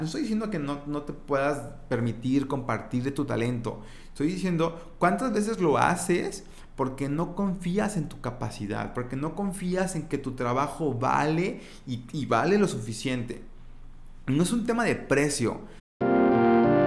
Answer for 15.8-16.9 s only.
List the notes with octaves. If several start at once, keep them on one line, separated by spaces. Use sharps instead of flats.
C3 G3 A#3 F4
A#2 A#3 F4 G4
D3 G3 D4 F4